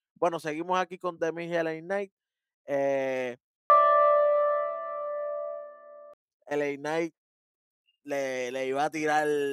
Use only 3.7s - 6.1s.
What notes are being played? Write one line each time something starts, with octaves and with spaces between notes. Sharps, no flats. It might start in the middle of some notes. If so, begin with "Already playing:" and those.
Already playing: D5 E5